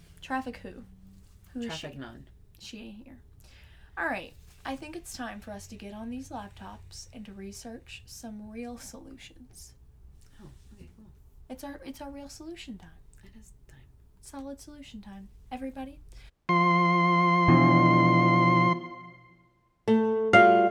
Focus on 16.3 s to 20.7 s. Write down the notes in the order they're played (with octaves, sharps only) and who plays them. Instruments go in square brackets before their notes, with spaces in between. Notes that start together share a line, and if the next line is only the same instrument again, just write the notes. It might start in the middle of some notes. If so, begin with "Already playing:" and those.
[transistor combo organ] F3 C6
[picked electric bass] B2 E3
[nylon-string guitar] A3
[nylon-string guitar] G3 F4 F#4 [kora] F5